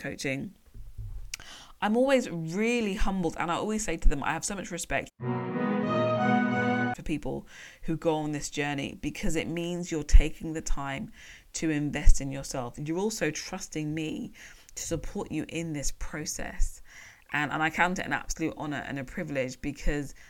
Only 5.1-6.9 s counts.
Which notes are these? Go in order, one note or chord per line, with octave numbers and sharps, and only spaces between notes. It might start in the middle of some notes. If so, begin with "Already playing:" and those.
B2 F#3 A#3
D#3 G#3 B3
A#2 A#3 D#5
B2 G#3 B3 F#5
A#2 G#3 B3 F#5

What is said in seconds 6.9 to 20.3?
for people who go on this journey because it means you're taking the time to invest in yourself. You're also trusting me to support you in this process. And, and I count it an absolute honor and a privilege because